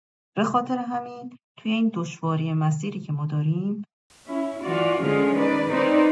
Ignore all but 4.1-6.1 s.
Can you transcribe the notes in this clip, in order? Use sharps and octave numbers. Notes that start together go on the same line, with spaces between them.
C#4 E4
E3 F4 F#4 D5
D3 F3 G#3 C#4 F4 G#4
D#3 B4 D5
C4 D#4 B4 C5 D5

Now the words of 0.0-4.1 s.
به خاطر همین توی این دشواری مسیری که ما داریم